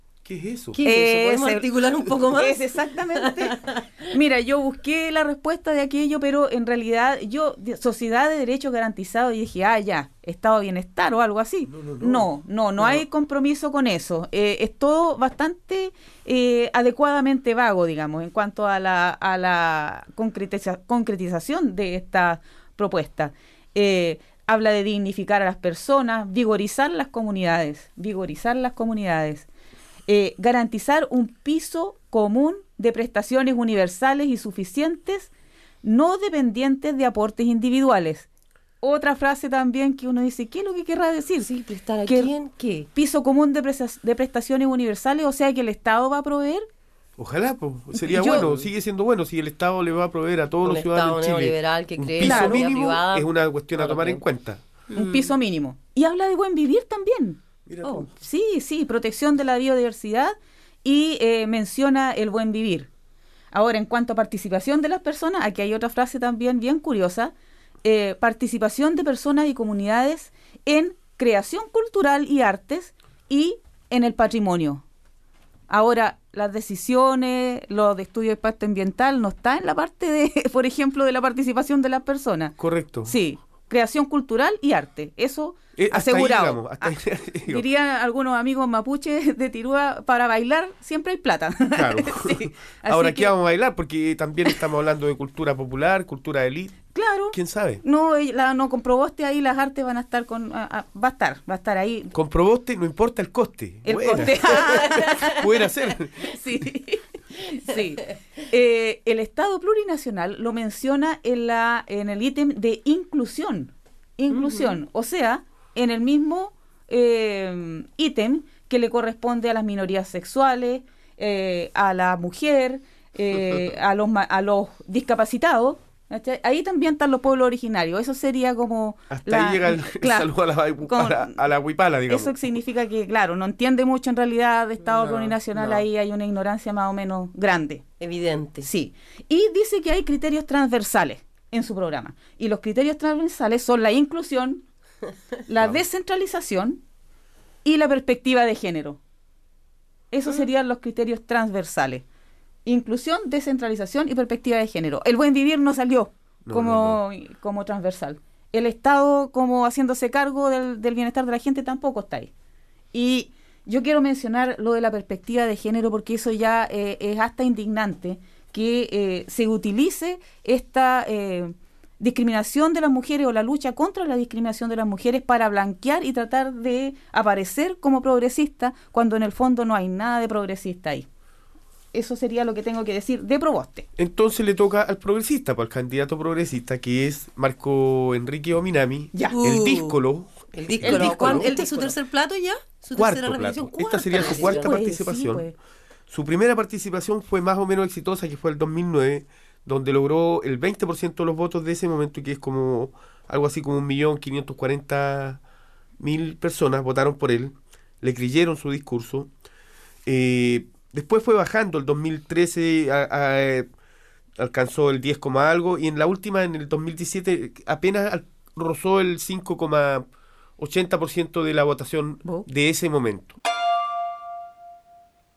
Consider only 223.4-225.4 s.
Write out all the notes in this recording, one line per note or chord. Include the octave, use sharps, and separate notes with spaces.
F5 D6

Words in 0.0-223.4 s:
¿Qué es eso? ¿Qué es eso? ¿Podemos articular un poco más? Es exactamente. Mira, yo busqué la respuesta de aquello, pero en realidad yo, de- sociedad de derechos garantizados, y dije, ah, ya, estado de bienestar o algo así. No, no, no. no, no, no hay compromiso con eso. Eh, es todo bastante eh, adecuadamente vago, digamos, en cuanto a la, a la concretiza- concretización de esta propuesta. Eh, habla de dignificar a las personas, vigorizar las comunidades, vigorizar las comunidades eh, garantizar un piso común de prestaciones universales y suficientes, no dependientes de aportes individuales. otra frase también que uno dice, ¿qué es lo que querrá decir? Sí, prestar a Que- quién qué. Piso común de, prestaciones universales, o sea que el Estado va a proveer. Ojalá, pues, sería Yo- bueno, sigue siendo bueno si el Estado le va a proveer a todos los ciudadanos Estado de Chile. neoliberal que un piso mínimo privada, es una cuestión a tomar en cuenta. un piso mínimo. Y habla de buen vivir también. Oh. Sí, sí, protección de la biodiversidad y eh, menciona el buen vivir. Ahora, en cuanto a participación de las personas, aquí hay otra frase también bien curiosa. eh, participación de personas y comunidades en creación cultural y artes y en el patrimonio. Ahora, las decisiones, los de estudio de impacto ambiental no está en la parte de, por ejemplo, de la participación de las personas. Correcto. Sí, creación cultural y arte. Eso Eh, hasta ahí asegurado. hasta Ah, dirían algunos amigos mapuches de Tirúa, para bailar siempre hay plata. Claro. Sí, Ahora, que, ¿qué vamos a bailar? Porque también estamos hablando de cultura popular, cultura de elite. Claro. ¿Quién sabe? No, la, no comprobaste ahí, las artes van a estar con... ah, va a estar, va a estar ahí. Comprobaste, no importa el coste. El Buena. coste. Pudiera ser. sí. sí. Eh, el Estado plurinacional lo menciona en, la, en el ítem de inclusión. Inclusión. O sea, en el mismo eh, ítem que le corresponde a las minorías sexuales, eh, a la mujer, eh, a, los, a los discapacitados. ¿Cachai? Ahí también están los pueblos originarios. Eso sería como... Hasta la- ahí llega el, saludo a la, a con- la, a la huipala, digamos. eso significa que, claro, no entiende mucho en realidad de Estado No, plurinacional, no. ahí hay una ignorancia más o menos grande. Evidente. Sí. Y dice que hay criterios transversales en su programa. Y los criterios transversales son la inclusión, la descentralización y la perspectiva de género. Esos Ah. serían los criterios transversales. Inclusión, descentralización y perspectiva de género. El buen vivir no salió No, como, como transversal. El Estado como haciéndose cargo del, del bienestar de la gente tampoco está ahí. Y yo quiero mencionar lo de la perspectiva de género porque eso ya eh, es hasta indignante que eh, se utilice esta eh, discriminación de las mujeres o la lucha contra la discriminación de las mujeres para blanquear y tratar de aparecer como progresista cuando en el fondo no hay nada de progresista ahí. Eso sería lo que tengo que decir de Proboste. Entonces le toca al progresista, pues, al candidato progresista, que es Marco Enrique Ominami, Ya. el Uh. díscolo, El disco. El disco, ¿cuán- el ¿Este es su disco. tercer plato ya? ¿Su cuarto tercera plato. repetición? Esta sería su cuarta. Pues, sí, participación. pues. Su primera participación fue más o menos exitosa, que fue el 2009, donde logró el 20% de los votos de ese momento, que es como algo así como un millón quinientos cuarenta mil personas votaron por él, le creyeron su discurso. Eh, después fue bajando, el 2013 a- a- eh, alcanzó el 10, coma algo, y en la última, en el 2017, apenas rozó el 5,80% de la votación de ese momento.